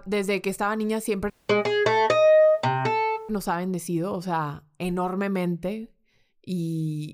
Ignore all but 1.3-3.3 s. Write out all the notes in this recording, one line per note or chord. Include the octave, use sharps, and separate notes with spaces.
G#3
G#4
A3
D#5
C3
A4